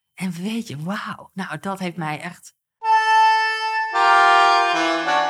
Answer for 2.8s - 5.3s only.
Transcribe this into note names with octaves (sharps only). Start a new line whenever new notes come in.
A4 A5
F4 G4 A#4
E3
C#4 D4 F#4